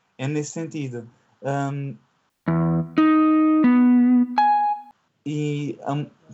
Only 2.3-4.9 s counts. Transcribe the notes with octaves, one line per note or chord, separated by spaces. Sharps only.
E2
D#4
B3
G#5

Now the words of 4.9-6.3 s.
e hum,